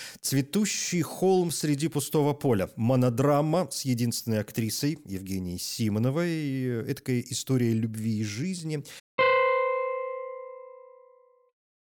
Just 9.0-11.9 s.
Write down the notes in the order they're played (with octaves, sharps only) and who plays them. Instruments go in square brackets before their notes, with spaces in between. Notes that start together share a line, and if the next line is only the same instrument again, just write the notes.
[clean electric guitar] B4 C5